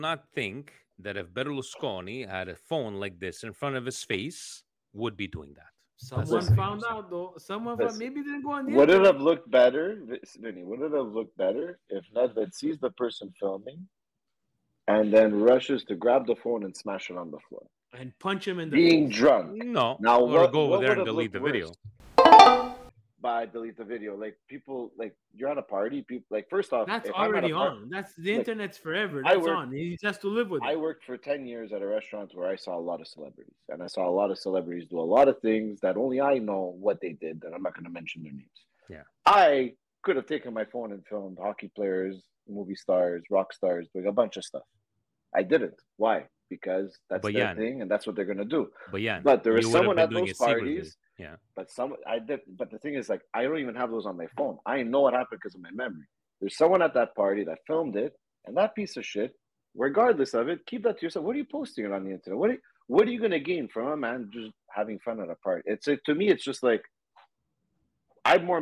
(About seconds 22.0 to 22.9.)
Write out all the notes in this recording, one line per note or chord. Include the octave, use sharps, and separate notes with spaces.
C5
E4
A4
G4
B3